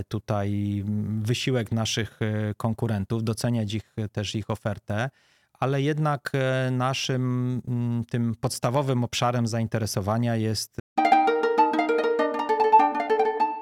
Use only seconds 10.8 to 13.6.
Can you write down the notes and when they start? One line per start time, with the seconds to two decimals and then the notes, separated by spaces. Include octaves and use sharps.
10.97 D#4 G5
11.05 F5
11.12 D#4 G5
11.27 A#4
11.43 A#4
11.58 D#4 A5
11.73 D#4
11.79 F5
11.89 A#4
11.98 D#5
12.04 A#4
12.19 D4 D#5
12.34 D4
12.39 A#5
12.49 A4
12.60 A5
12.64 A4
12.72 A5
12.79 D4 G5
12.95 D4
13.00 F5
13.10 A4
13.19 G5
13.25 A4
13.40 D#4 A5